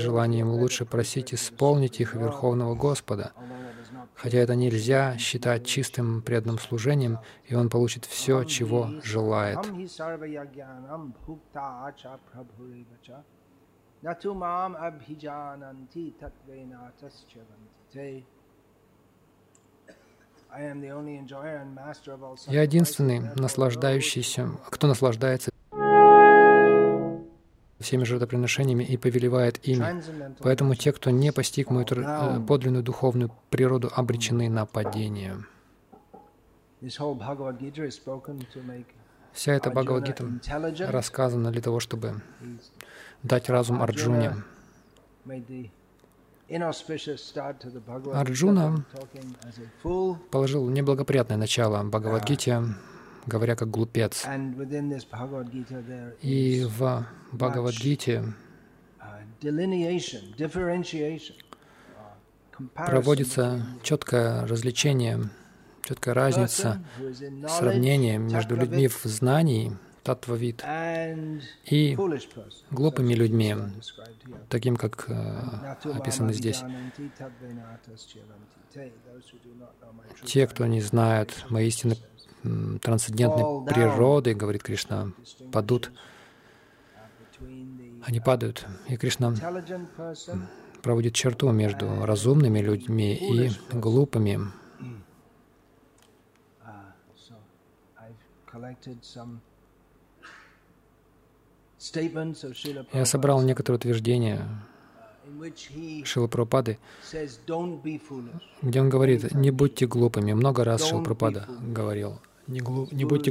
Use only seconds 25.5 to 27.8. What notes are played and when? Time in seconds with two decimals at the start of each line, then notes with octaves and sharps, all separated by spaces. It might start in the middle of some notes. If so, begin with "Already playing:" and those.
25.75 C#2 C#3 E3 G#4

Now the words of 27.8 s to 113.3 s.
всеми жертвоприношениями и повелевает ими. Поэтому те, кто не постиг мою э, подлинную духовную природу, обречены на падение. Вся эта Бхагавадгита рассказана для того, чтобы дать разум Арджуне. Арджуна положил неблагоприятное начало Бхагавадгите, говоря как глупец. И в Бхагавадгите проводится четкое развлечение четкая разница, сравнение между людьми в знании, татвавид, и глупыми людьми, таким, как э, описано здесь. Те, кто не знают моей истины трансцендентной природы, говорит Кришна, падут, они падают. И Кришна проводит черту между разумными людьми и глупыми Я собрал некоторые утверждения in which he Шила Прабхупады, says, "Don't be foolish." где он говорит, не будьте глупыми. Много раз Шила Прабхупада говорил, не, глу- не будьте